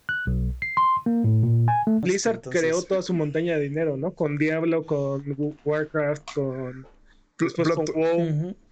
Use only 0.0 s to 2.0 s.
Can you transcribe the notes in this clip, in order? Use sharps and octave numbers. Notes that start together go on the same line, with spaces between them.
F#6
B1
C7
C6
A#3
A2
A#2
G#5
A3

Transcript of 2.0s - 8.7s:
Blizzard Este, entonces- creó toda su montaña de dinero, ¿no? Con Diablo, con Wa- Warcraft, con, después plot, con WoW, Ujú.